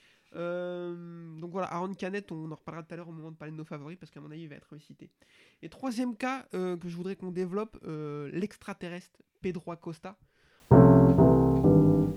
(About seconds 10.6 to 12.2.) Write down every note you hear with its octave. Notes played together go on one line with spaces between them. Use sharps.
C2 C3 F3 A3 C#4
C2 C3 E3 A3
G#1 G2 E3 G3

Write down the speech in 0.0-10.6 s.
Donc voilà, Aaron Canet, on en reparlera tout à l'heure au moment de parler de nos favoris, parce qu'à mon avis, il va être cité. Et troisième cas que je voudrais qu'on développe, l'extraterrestre Pedro Acosta.